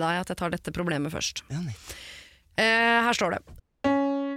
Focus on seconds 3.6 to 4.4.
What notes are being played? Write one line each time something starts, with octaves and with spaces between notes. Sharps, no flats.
C#4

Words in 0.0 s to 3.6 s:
deg at jeg tar dette problemet først. Ja. Eh, her står det.